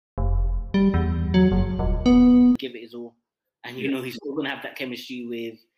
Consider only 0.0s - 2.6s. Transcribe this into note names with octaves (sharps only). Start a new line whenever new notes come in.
F1
G3
E2
F#3
F#1
D#1
B3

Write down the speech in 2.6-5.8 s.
give it his all, and you Yeah. know he's still going to have that chemistry with